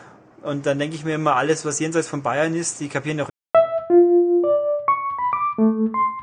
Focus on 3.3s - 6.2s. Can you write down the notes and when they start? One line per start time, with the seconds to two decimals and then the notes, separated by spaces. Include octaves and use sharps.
3.55 E5
3.90 F4
4.44 D5
4.88 C#6
5.19 B5
5.33 D6
5.58 A3
5.94 C6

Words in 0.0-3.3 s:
Und dann denke ich mir immer, alles, was jenseits von Bayern ist, die kapieren doch